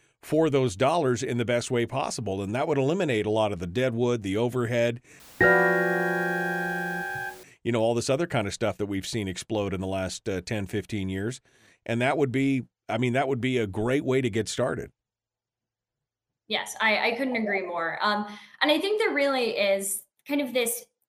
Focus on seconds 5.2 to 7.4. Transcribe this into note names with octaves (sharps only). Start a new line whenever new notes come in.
F3 F#4 B4 D5 G5 G#5 F6 A#6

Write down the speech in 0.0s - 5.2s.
for those dollars in the best way possible and that would eliminate a lot of the deadwood the overhead